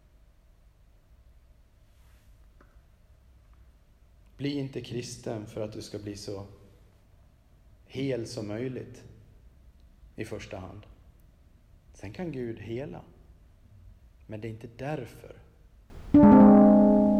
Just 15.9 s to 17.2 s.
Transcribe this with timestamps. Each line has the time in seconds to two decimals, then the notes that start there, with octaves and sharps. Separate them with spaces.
16.14 D4
16.23 G#3
16.32 C4
16.40 G#3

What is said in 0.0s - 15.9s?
Bli inte kristen för att du ska bli så hel som möjligt i första hand. Sen kan Gud hela. Men det är inte därför